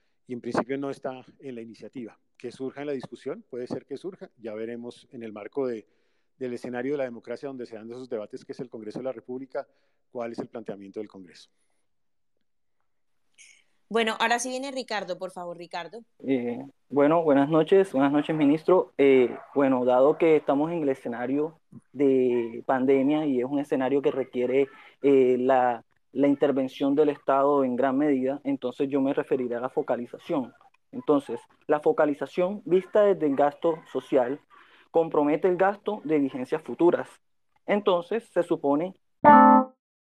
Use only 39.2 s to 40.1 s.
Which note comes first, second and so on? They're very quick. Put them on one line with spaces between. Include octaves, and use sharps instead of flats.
D4 A3 C4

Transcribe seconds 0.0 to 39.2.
y en principio no está en la iniciativa. Que surja en la discusión, puede ser que surja, ya veremos en el marco de, del escenario de la democracia donde se dan esos debates, que es el Congreso de la República, cuál es el planteamiento del Congreso. Bueno, ahora sí viene Ricardo, por favor, Ricardo. Eh, bueno, buenas noches, buenas noches, ministro. Eh, bueno, dado que estamos en el escenario de pandemia y es un escenario que requiere eh, la intervención del Estado en gran medida, entonces yo me referiré a la focalización. Entonces, la focalización vista desde el gasto social compromete el gasto de vigencias futuras. Entonces, se supone